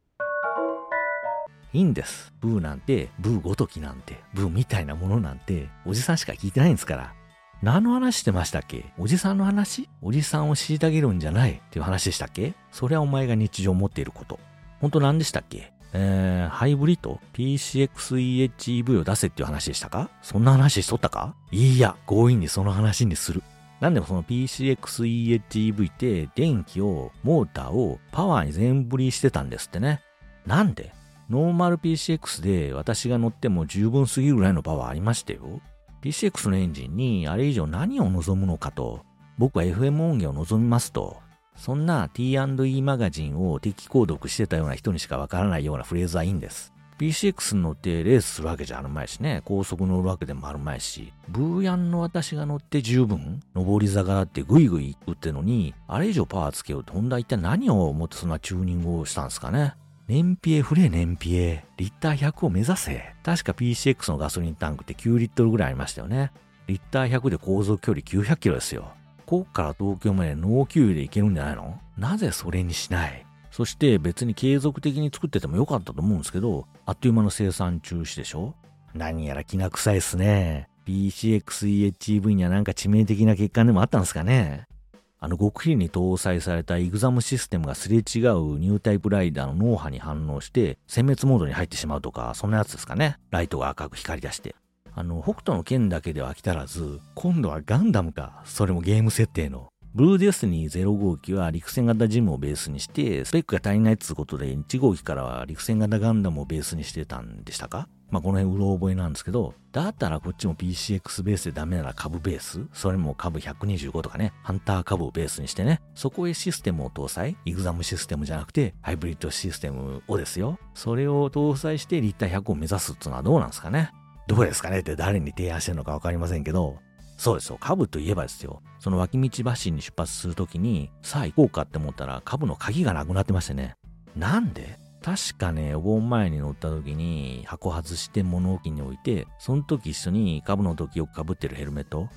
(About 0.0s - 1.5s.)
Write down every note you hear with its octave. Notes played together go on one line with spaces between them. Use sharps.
D5 C#6 F#6
A#4 E5 G#5 C#6 F6
E4 B4 C#5 E5 G#5 C6
C6
D5 E5 B5 F#6 A6 B6
D5 D#5 F5 A#5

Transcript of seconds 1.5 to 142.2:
いいんです。ブーなんて、ブーごときなんて、ブーみたいなものなんて、おじさんしか聞いてないんですから。何の話してましたっけ？おじさんの話？おじさんを虐げるんじゃない？っていう話でしたっけ？それはお前が日常持っていること。本当何でしたっけ？えー、ハイブリッド ?PCXEHEV を出せっていう話でしたか？そんな話しとったか？いいや、強引にその話にする。なんでもその PCXEHEV って電気を、モーターをパワーに全振りしてたんですってね。なんで？ノーマル PCX で私が乗っても十分すぎるぐらいのパワーありましたよ。PCX のエンジンにあれ以上何を望むのかと、僕は FM 音源を望みますと、そんな T&E マガジンを敵購読してたような人にしかわからないようなフレーズはいいんです。PCX に乗ってレースするわけじゃあるまいしね、高速乗るわけでもあるまいし、ブーヤンの私が乗って十分、上り坂だってグイグイ行くってのに、あれ以上パワーつけようと、ホンダ一体何を思ってそんなチューニングをしたんですかね。燃費へ、フレ燃費へ、リッター100を目指せ。確か PCX のガソリンタンクって9リットルぐらいありましたよね。リッター100で航続距離900キロですよ。こっから東京までノー給油で行けるんじゃないの？なぜそれにしない？そして別に継続的に作っててもよかったと思うんですけど、あっという間の生産中止でしょ？何やら気な臭いっすね。PCXEHEV にはなんか致命的な欠陥でもあったんですかね？あの極秘に搭載されたイグザムシステムがすれ違うニュータイプライダーの脳波に反応して、殲滅モードに入ってしまうとか、そんなやつですかね。ライトが赤く光り出して。あの、北斗の剣だけでは飽き足らず、今度はガンダムか。それもゲーム設定の。ブルーデスニー0号機は陸戦型ジムをベースにして、スペックが足りないっつうことで、1号機からは陸戦型ガンダムをベースにしてたんでしたか？まあ、この辺うろ覚えなんですけど、だったらこっちも PCX ベースでダメなら株ベース？それも株125とかね、ハンター株をベースにしてね、そこへシステムを搭載？イグザムシステムじゃなくて、ハイブリッドシステムをですよ。それを搭載してリッター100を目指すっていうのはどうなんですかね？どうですかねって誰に提案してるのかわかりませんけど、そうですよ。株といえばですよ。その脇道橋に出発するときに、さあ行こうかって思ったら株の鍵がなくなってましてね。なんで？確かね、お盆前に乗った時に箱外して物置に置いて、その時一緒に株の時よく被ってるヘルメット。